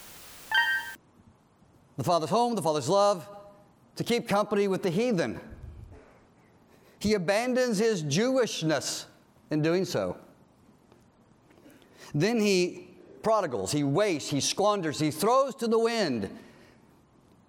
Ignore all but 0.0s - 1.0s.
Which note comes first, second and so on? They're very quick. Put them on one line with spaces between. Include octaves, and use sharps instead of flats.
A5 G6 A#5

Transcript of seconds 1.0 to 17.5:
the father's home, the father's love, to keep company with the heathen. He abandons his Jewishness in doing so. Then he prodigals, he wastes, he squanders, he throws to the wind